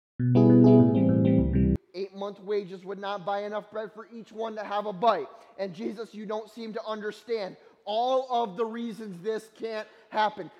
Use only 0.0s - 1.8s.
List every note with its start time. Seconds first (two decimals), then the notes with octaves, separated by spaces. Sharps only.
0.20 B2
0.35 G3 B3 E4 G#4
0.50 B2
0.64 G3 B3 E4 G#4
0.80 A2
0.95 E3 G3 C4
1.09 A2
1.25 E3 G3 C4
1.38 C#2
1.53 C3 E3 G3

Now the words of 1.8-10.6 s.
eight month wages would not buy enough bread for each one to have a bite. And Jesus, you don't seem to understand all of the reasons this can't happen.